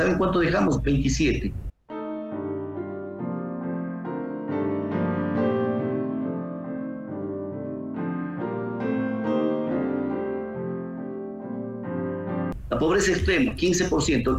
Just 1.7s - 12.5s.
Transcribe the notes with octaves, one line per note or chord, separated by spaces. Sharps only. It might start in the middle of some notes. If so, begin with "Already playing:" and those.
A3 D#4 A4
G2 D#3 G3 D4
G3 D4 F4
C3 F3 A#3 D4 F4
F3 A3 C4
D3 A3 C4 F4 A#4
G2 D#3 A3 D4 A4
G2 D3 F3 A#3 D4
A#2 A3 D4 G4 C5
C3 D#3 A3
F3 A3 D4
D#3 A3 C4
G2 D#3 G3 D4
C3 D#3 A3
D3 F3 C4
A#2 G3 A#3 F4 A#4
A2 A3 C4
D#3 A#3 D#4 G4 C5
F2 D3 G3 D4 F4
A3 C4 G4
C3 F3 A3
A3 D4 G4
A#2 G3 C4
G2 F3 C4
G2 F3 C4 G4 D5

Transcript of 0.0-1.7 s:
¿Saben cuánto dejamos? 27.